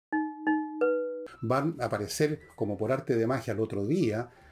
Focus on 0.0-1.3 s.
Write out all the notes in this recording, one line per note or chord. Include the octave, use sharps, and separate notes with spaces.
D#4
D#4
B4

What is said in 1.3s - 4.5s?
Van a aparecer como por arte de magia el otro día